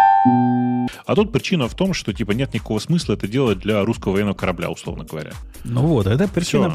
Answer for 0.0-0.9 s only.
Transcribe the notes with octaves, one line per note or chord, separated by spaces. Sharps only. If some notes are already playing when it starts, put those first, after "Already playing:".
Already playing: G5 A5
B2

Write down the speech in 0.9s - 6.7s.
А тут причина в том, что типа нет никакого смысла это делать для русского военного корабля, условно говоря. Ну вот, это причина Все.